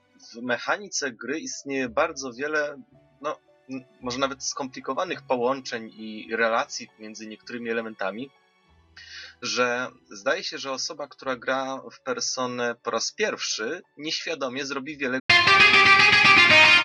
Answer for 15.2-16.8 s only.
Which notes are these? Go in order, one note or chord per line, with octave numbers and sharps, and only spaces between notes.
F4
G4
G#4
G4
G4
G#4
G#4
G4
F4
D#4
F4